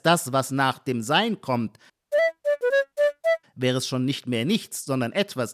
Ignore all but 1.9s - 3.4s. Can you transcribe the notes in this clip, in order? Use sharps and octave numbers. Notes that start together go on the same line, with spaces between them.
D5
E5
D5
B4
C#5
D5
E5